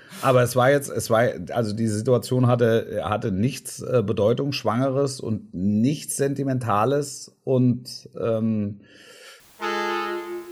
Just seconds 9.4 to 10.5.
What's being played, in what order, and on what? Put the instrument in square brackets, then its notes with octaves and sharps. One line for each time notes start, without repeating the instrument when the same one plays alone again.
[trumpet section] G#3 A4 [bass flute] F4